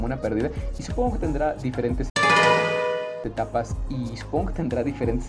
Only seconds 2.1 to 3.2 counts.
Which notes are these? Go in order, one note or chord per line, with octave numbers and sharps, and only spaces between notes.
D5
G#4
B4
D#5
B4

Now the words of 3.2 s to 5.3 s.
etapas y supongo que tendrá diferentes